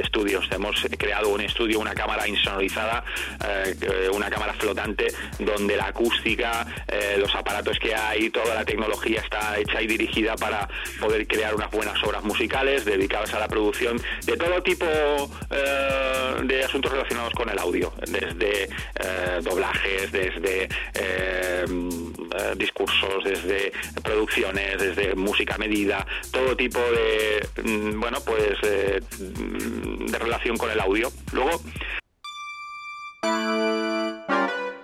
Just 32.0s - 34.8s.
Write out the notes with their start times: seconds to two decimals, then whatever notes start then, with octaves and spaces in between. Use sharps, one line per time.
32.24 D6
33.23 A3 E4 D6 F#6 D7
34.28 G3 C#4 F4 G4 A#4 D5
34.48 B4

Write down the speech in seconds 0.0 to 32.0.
Studios. Hemos creado un estudio, una cámara insonorizada, eh, una cámara flotante, donde la acústica, eh, los aparatos que hay, toda la tecnología está hecha y dirigida para poder crear unas buenas obras musicales dedicadas a la producción de todo tipo eh, de asuntos relacionados con el audio, desde doblajes, desde eh, desde producciones, desde música medida, todo tipo de, mm, bueno, pues eh, mm, de relación con el audio. Luego